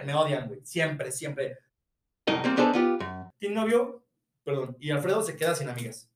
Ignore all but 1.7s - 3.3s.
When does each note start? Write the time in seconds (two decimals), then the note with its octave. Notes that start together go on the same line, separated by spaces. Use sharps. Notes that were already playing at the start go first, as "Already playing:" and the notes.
2.27 C2 F#2 A2 D#4 A#4 D#5
2.44 G3 A#3 C4
2.57 B3 D4 D#4 G#4 A4 C5
2.73 B3 F4 G4
3.00 F#2